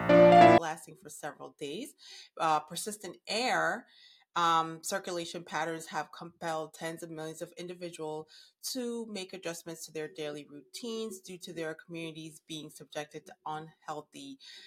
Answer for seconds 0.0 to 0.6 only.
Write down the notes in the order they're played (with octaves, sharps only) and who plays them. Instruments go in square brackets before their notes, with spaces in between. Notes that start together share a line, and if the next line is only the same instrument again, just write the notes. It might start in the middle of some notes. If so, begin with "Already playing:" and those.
Already playing: [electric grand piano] A#1
F3 D4 D5
F5
A#2 E4 E5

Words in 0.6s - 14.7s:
lasting for several days. Uh, persistent air um, circulation patterns have compelled tens of millions of individuals to make adjustments to their daily routines due to their communities being subjected to unhealthy